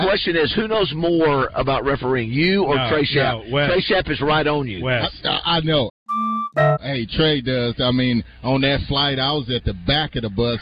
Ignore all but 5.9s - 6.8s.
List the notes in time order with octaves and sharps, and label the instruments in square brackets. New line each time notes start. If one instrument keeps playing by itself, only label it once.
[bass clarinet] A3 [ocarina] D6
[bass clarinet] D3 [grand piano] D#5 E6 A#6 [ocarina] E5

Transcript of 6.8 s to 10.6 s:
Hey, Trey does. I mean, on that flight, I was at the back of the bus.